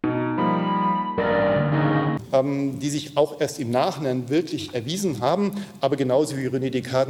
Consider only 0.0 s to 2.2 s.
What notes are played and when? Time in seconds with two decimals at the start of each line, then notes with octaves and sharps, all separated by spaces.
0.04 B2 D#4
0.38 F3 G3 A#3 B5
1.18 A1 G2 A#2 A#4 D5 A#6
1.56 D3
1.72 D#2 C#3 D#4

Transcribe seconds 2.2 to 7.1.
ähm, die sich auch erst im Nachhinein wirklich erwiesen haben, aber genauso wie René Descartes